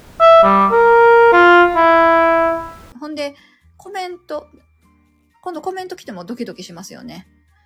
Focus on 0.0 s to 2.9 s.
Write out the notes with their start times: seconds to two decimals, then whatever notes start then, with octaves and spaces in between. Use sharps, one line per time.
0.20 E5
0.43 G3
0.71 A#4
1.33 F4
1.76 E4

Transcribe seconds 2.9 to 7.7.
ほんで、コメント、今度コメント来てもドキドキしますよね。